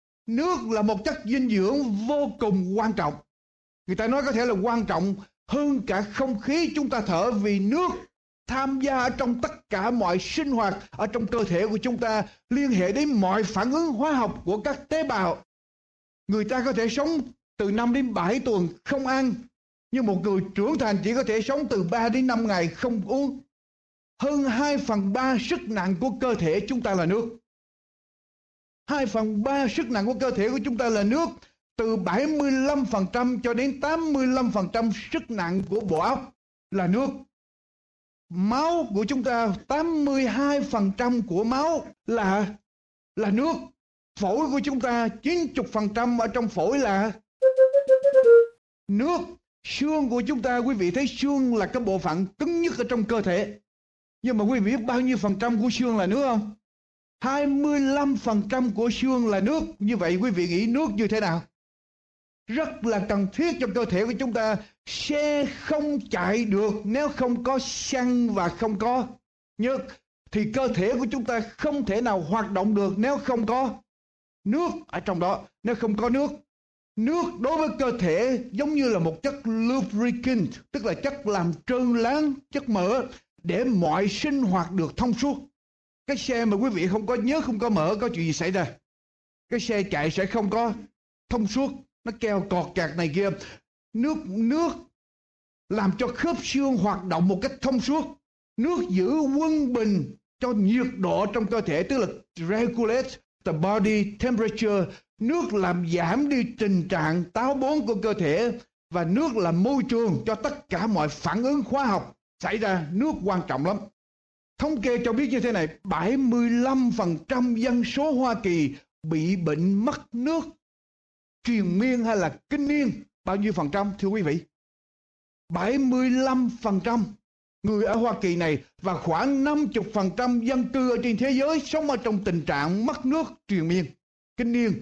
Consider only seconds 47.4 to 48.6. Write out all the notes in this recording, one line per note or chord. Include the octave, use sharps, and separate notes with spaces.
C5
C5
C#5
C5
C#5
C5
A#4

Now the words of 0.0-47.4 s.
Nước là một chất dinh dưỡng vô cùng quan trọng. Người ta nói có thể là quan trọng hơn cả không khí chúng ta thở vì nước tham gia trong tất cả mọi sinh hoạt ở trong cơ thể của chúng ta liên hệ đến mọi phản ứng hóa học của các tế bào. Người ta có thể sống từ 5 đến 7 tuần không ăn, nhưng một người trưởng thành chỉ có thể sống từ 3 đến 5 ngày không uống. Hơn 2 phần 3 sức nặng của cơ thể chúng ta là nước. 2 phần 3 sức nặng của cơ thể của chúng ta là nước từ 75% cho đến 85% sức nặng của bộ óc là nước. Máu của chúng ta 82% của máu là là nước. Phổi của chúng ta 90% ở trong phổi là